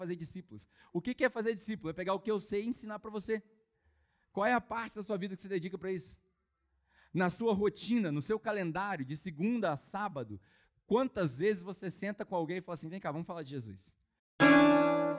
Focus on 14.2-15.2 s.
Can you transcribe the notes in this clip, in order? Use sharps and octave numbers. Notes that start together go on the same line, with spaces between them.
E3 C#4 D4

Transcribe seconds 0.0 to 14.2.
fazer discípulos? O que, que é fazer discípulo? É pegar o que eu sei e ensinar para você. Qual é a parte da sua vida que você dedica para isso? Na sua rotina, no seu calendário, de segunda a sábado, Quantas vezes você senta com alguém e fala assim: vem cá, vamos falar de Jesus.